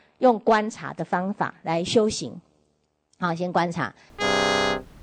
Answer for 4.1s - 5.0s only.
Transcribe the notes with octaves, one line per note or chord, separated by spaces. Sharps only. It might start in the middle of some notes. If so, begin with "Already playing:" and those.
G2 C3 G#4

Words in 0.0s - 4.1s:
用观察的方法来修行，好，先观察。